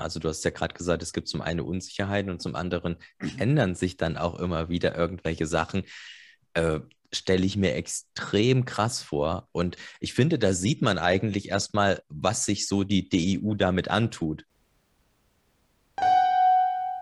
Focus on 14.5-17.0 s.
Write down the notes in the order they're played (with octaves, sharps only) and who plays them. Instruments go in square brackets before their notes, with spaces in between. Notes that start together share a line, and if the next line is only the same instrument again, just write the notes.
[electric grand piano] F#5 G5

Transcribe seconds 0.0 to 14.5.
Also du hast ja gerade gesagt, es gibt zum einen Unsicherheiten und zum anderen ändern sich dann auch immer wieder irgendwelche Sachen. Äh, stelle ich mir extrem krass vor. Und ich finde, da sieht man eigentlich erstmal, was sich so die DEU damit antut.